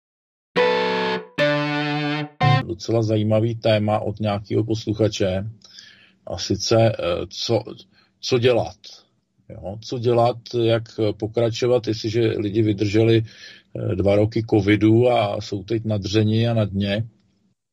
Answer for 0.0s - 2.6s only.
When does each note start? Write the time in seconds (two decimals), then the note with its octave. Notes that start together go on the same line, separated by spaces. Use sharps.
0.57 F#3 A4 B4
1.39 D3 D5
2.41 A#2 D3 C4 C5 F#5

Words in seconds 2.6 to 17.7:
docela zajímavý téma od nějakého posluchače. A sice, eh, co, co dělat. Jo? Co dělat, jak pokračovat, jestliže lidi vydrželi dva roky covidu a jsou teď na dřeni a na dně.